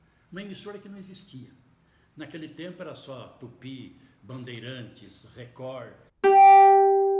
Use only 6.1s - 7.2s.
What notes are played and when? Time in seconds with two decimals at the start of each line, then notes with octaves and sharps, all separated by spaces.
6.24 G4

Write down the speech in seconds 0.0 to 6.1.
Uma emissora que não existia. Naquele tempo era só Tupi, Bandeirantes, Record,